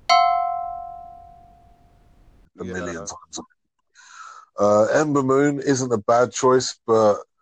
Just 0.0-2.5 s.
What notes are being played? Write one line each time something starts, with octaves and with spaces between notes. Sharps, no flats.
F5 F#5 C6 E6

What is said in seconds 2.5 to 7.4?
a yeah. million times. Uh, Ember Moon isn't a bad choice, but